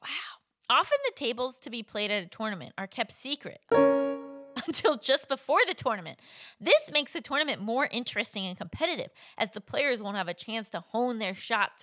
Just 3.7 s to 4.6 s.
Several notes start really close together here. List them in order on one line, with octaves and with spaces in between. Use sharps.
A#4 C#5 C#4